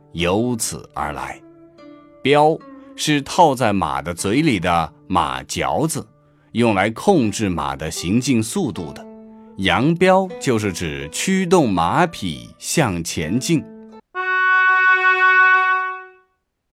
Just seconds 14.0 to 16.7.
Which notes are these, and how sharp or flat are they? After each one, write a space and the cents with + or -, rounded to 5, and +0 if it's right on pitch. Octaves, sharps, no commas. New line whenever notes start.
F#4 +10